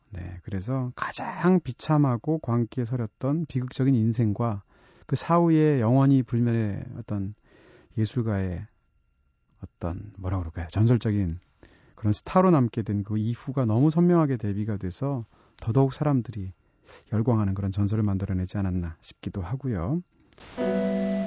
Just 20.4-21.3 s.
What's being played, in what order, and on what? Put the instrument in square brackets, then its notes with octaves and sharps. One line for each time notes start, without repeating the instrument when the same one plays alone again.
[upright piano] F#3 B3 [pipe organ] G3 E5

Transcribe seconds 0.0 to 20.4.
네, 그래서 가장 비참하고 광기에 서렸던 비극적인 인생과 그 사후에 영원히 불멸의 어떤 예술가의 어떤 뭐라 그럴까요 전설적인 그런 스타로 남게 된 그 이후가 너무 선명하게 대비가 돼서 더더욱 사람들이 열광하는 그런 전설을 만들어내지 않았나 싶기도 하고요.